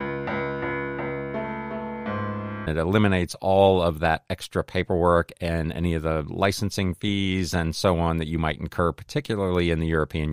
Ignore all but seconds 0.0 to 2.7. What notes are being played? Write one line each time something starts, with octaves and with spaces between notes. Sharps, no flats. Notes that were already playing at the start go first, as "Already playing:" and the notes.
Already playing: C#2
C#2
C#2
C#2
A3
A3
G#2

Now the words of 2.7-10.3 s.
it eliminates all of that extra paperwork and any of the licensing fees and so on that you might incur, particularly in the European